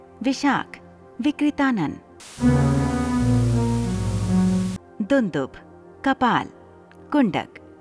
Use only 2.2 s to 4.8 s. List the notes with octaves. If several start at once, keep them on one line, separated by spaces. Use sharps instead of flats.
D#2 C#3 B3
B3
A#1 A#2
A#3
A#1 G#2 F#3
F#3